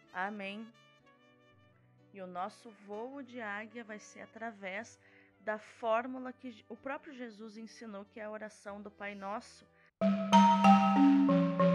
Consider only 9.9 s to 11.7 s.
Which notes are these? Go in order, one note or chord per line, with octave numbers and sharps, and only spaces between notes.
G3
G3 A#5
G3 G5
C#4
F3
F3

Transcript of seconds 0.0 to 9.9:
Amém. E o nosso voo de águia vai ser através da fórmula que o próprio Jesus ensinou, que é a oração do Pai Nosso.